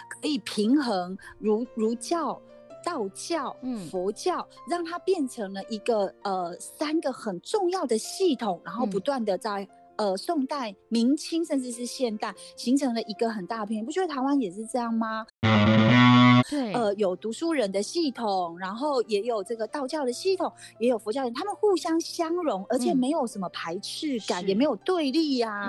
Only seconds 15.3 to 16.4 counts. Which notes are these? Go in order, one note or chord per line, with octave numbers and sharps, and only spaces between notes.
A2
G#2
A2
A2
B2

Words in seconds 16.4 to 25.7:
对，呃，有读书人的系统，然后也有这个道教的系统，也有佛教人，他们互相相融，而且没有什么排斥感，嗯、也没有对立呀、啊。